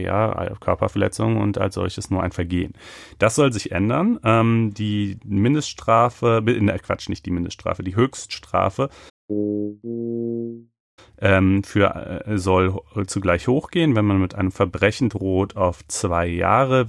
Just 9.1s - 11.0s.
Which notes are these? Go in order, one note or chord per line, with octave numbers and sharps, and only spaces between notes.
G#2
A#2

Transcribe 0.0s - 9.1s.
ja Körperverletzung und als solches nur ein Vergehen. Das soll sich ändern. Ähm, die Mindeststrafe, in der Quatsch, nicht die Mindeststrafe, die Höchststrafe